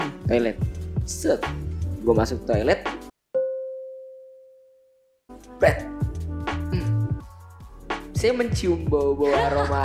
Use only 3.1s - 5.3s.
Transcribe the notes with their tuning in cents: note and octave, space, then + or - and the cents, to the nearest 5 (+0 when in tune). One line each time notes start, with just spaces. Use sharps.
C5 +5